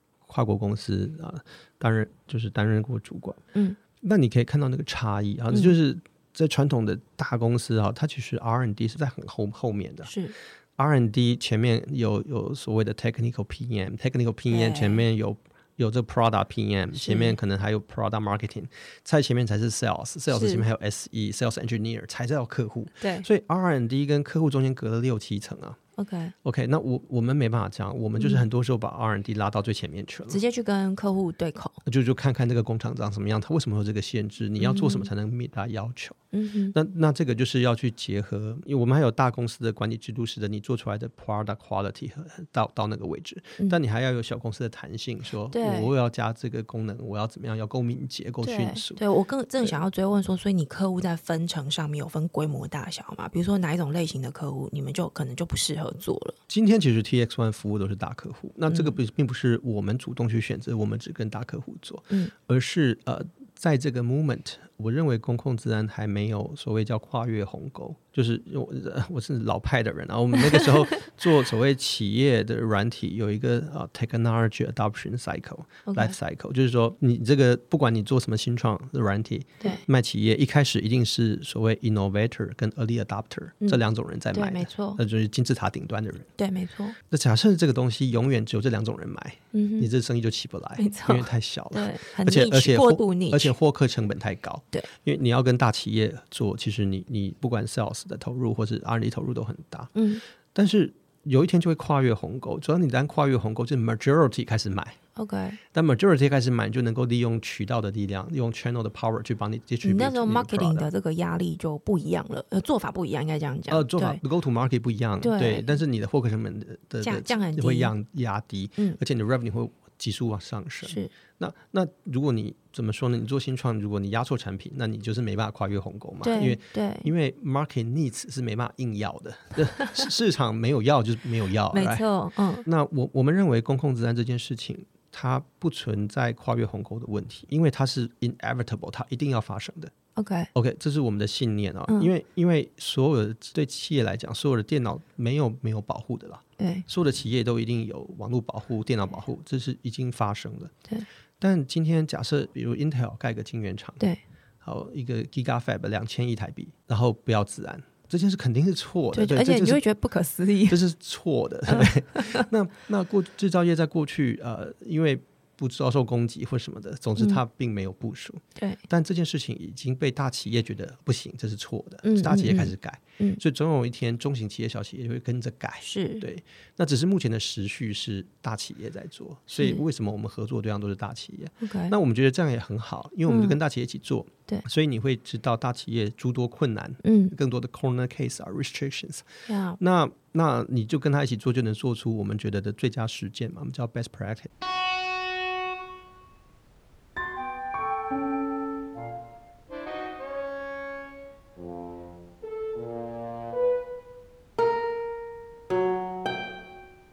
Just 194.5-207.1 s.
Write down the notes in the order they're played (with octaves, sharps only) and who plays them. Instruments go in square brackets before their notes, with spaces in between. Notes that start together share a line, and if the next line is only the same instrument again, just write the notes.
[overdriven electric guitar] F#4
[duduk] F#4 [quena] C6 [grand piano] A6
[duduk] B3 [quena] G5
[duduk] A4 [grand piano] C#6
[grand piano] C#4
[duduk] A#2 [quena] F5
[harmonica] D4 E4 C5
D#4 F#4 D#5
C#4 C#5
[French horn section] F2
A4
A#2
B4
[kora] A#4
F#3
G5